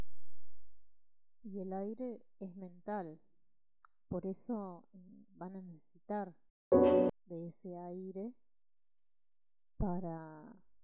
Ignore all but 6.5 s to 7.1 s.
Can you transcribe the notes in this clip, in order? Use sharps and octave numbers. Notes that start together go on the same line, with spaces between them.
F#3 B3 D4 B4 C#5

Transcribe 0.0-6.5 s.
Y el aire es mental, por eso mm, van a necesitar